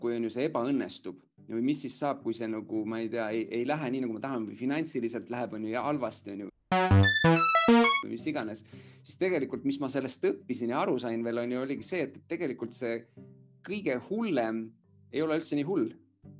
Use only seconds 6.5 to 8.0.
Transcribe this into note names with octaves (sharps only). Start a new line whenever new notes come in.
F#3
G2
A6
E3
E6
E5
A#3
C#6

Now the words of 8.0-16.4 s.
või mis iganes, siis tegelikult, mis ma sellest õppisin ja aru sain veel on ju, oligi see, et tegelikult see kõige hullem ei ole üldse nii hull.